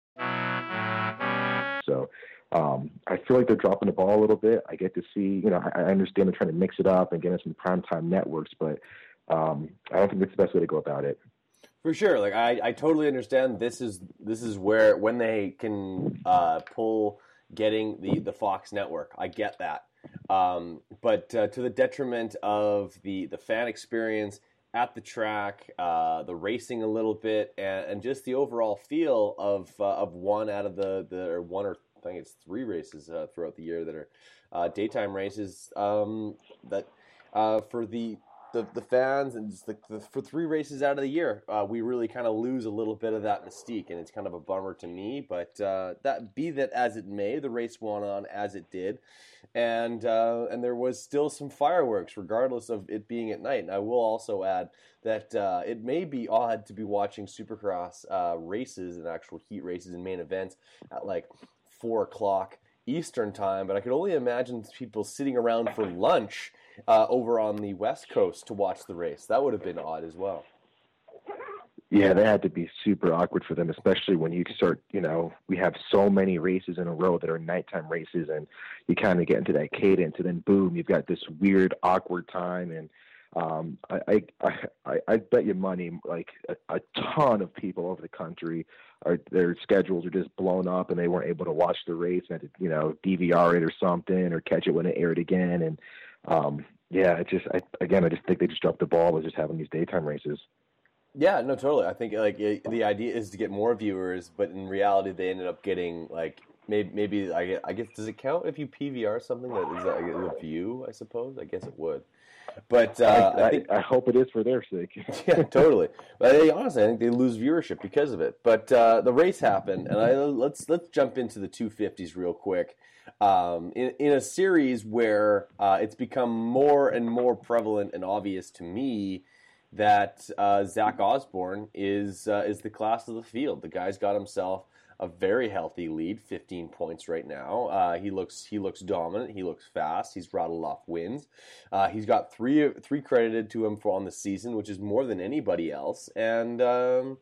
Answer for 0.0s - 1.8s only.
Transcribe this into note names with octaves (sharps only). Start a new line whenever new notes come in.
B2 F#3 E4
A2 F#3
B2 G3 C#4